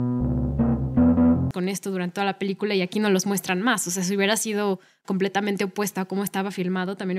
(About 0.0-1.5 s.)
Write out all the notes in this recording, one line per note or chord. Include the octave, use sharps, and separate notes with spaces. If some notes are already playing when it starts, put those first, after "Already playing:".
Already playing: B2
C#2
C3 A#3
F2 B3
B3
C3